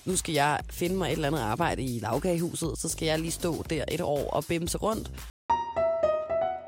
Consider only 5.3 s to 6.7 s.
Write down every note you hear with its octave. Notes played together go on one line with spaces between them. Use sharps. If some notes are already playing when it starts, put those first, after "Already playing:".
A#5
E5
D#5
E5
F#5